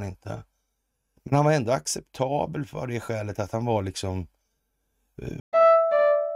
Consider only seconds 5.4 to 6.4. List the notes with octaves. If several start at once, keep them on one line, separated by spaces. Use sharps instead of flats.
E5
D5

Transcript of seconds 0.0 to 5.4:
inte. Men han var ändå acceptabel för det skälet att han var liksom eh,